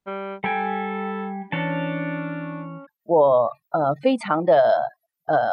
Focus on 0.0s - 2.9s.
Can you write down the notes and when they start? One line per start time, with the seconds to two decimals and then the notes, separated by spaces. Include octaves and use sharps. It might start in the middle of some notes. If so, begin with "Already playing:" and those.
0.07 G3
0.44 G3 A4 G5 G#5
1.52 E3 C#4 D4 A5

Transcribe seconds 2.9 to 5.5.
我呃非常的呃